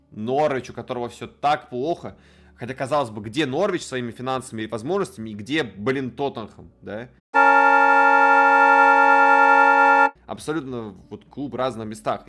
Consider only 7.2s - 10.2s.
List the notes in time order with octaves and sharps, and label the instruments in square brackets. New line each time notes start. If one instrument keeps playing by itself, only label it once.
[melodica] C#4 A#4 A5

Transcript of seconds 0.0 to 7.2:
Норвич, у которого все так плохо. Хотя, казалось бы, где Норвич своими финансами и возможностями, и где, блин, Тоттенхэм, да?